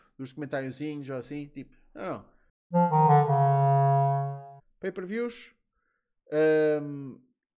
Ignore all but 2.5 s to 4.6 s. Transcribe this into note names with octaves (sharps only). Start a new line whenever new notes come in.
F3
D#3
D3
C#3